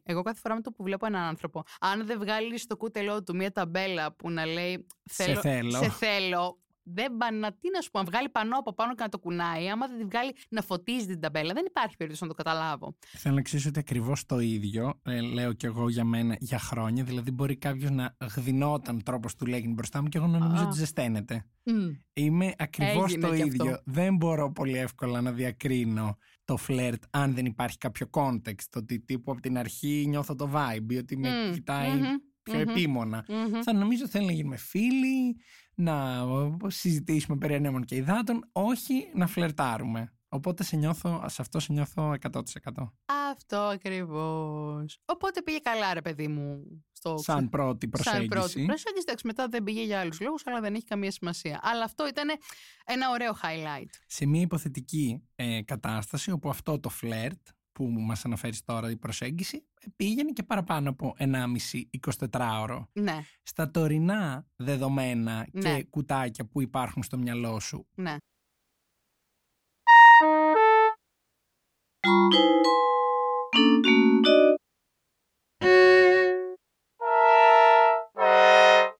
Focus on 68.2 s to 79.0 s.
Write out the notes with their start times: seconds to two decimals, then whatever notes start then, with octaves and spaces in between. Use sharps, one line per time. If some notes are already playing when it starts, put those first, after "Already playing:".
69.88 A#5
70.21 D#4
70.55 A4
72.04 G3 F4 A#5 B5 C#6
72.31 D#4 E4 B4 C5 G#5
72.64 B4 G#5 C6
73.53 A#3 C#4 D4 A4
73.84 A3 A#3 C#4 F#4
74.24 D4 D#4 F#4 D5 D#5
75.63 F#4 C#5
77.02 A#4 E5 A5
78.18 G3 A4 C5 D#5 F#5 A#5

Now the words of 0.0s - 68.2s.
Εγώ κάθε φορά με το που βλέπω έναν άνθρωπο, αν δεν βγάλει στο κούτελό του μια ταμπέλα που να λέει Σε θέλω. σε θέλω. Δεν πάνε να, τι να σου πω, να βγάλει πανό από πάνω και να το κουνάει. Άμα δεν τη βγάλει να φωτίζει την ταμπέλα, δεν υπάρχει περίπτωση να το καταλάβω. Θέλω να ξέρει ότι ακριβώς το ίδιο ε, λέω κι εγώ για μένα για χρόνια. Δηλαδή, μπορεί κάποιος να γδινόταν τρόπος του λέγει μπροστά μου και εγώ να νομίζω Α. ότι ζεσταίνεται. Μμ. Είμαι ακριβώς Έγινε το κι ίδιο. αυτό. Δεν μπορώ πολύ εύκολα να διακρίνω το φλερτ αν δεν υπάρχει κάποιο context. Ότι τύπου από την αρχή νιώθω το vibe ή ότι με Μμ, κοιτάει μμμ, πιο μμμ. επίμονα. Μμμ. Θα νομίζω θέλει να γίνουμε φίλοι, να συζητήσουμε περί ανέμων και υδάτων, όχι να φλερτάρουμε. Οπότε σε νιώθω, σε αυτό σε νιώθω 100%. Αυτό ακριβώς. Οπότε πήγε καλά, ρε παιδί μου. Στο Σαν πρώτη Σαν προσέγγιση. πρώτη προσέγγιση. Εντάξει, μετά δεν πήγε για άλλους λόγους, αλλά δεν έχει καμία σημασία. Αλλά αυτό ήταν ένα ωραίο highlight. σε μια υποθετική ε, κατάσταση όπου αυτό το φλερτ που μας αναφέρεις τώρα η προσέγγιση ε, πήγαινε και παραπάνω από 1,5-24 ώρο. Ναι, Στα τωρινά δεδομένα Ναι. και κουτάκια που υπάρχουν στο μυαλό σου, ναι.